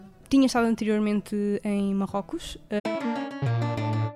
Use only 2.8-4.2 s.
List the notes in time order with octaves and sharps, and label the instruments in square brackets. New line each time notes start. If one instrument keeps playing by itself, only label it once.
[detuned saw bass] A3 [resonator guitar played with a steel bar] E4
[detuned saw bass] C#4
[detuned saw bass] A#3 [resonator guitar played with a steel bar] D4
[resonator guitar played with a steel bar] C#4
C#4
[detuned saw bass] C#3
[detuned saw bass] A#2 [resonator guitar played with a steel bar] A#3
[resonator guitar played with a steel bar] D4
[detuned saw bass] A2 [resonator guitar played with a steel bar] D4
[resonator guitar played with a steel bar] D4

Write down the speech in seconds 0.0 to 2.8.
tinha estado anteriormente em Marrocos